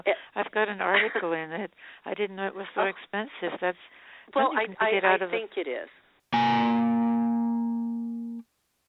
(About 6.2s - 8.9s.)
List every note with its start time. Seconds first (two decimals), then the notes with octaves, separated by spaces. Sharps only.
6.34 A#3 G#5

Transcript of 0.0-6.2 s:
It, I've got an article in it. I didn't know it was so oh. expensive. That's well, I I, I, think the, it is.